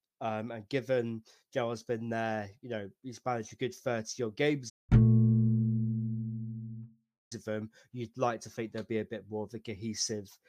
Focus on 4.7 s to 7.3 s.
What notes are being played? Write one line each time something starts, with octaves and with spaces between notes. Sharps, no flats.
A#2 A3